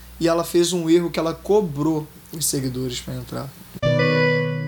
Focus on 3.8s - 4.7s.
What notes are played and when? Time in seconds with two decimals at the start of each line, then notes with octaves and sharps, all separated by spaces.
3.83 B2 D#3 B4 D5
3.99 B4 C#5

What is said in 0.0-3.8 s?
E ela fez um erro que ela cobrou os seguidores para entrar.